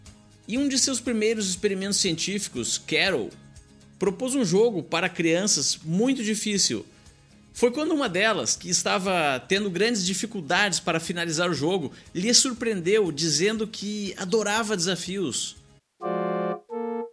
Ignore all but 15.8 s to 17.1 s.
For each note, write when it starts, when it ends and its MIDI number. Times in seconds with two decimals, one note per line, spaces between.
16.02 16.52 53
16.02 16.52 56
16.02 16.52 65
16.02 16.52 66
16.02 16.52 72
16.02 16.52 74
16.71 17.00 58
16.71 17.00 69